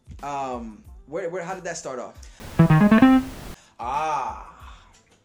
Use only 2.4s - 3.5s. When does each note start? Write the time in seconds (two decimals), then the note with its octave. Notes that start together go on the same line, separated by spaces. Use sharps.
2.59 E3
2.70 D#3
2.81 G#3
2.91 A3
3.02 C4